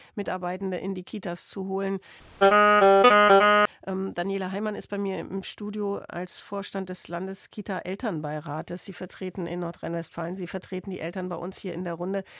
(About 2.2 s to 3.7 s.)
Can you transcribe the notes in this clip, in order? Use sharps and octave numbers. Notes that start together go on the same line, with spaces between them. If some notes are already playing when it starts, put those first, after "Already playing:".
G3
G#3
G3
B3
G#3
G3
G#3